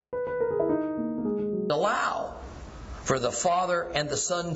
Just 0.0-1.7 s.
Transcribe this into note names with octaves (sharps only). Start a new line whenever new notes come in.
B4
B4
A#4
G#4
E4
D#4
A#3
A#3
G#3
G#3
F#3